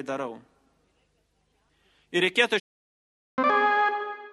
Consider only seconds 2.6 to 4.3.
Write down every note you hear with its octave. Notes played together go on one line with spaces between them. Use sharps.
C4
D5
G#4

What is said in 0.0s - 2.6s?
darau. Ir reikėtų